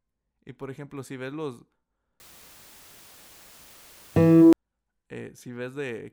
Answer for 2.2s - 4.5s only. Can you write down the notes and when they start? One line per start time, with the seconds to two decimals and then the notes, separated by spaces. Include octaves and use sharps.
4.16 E3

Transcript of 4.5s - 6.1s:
eh, si ves de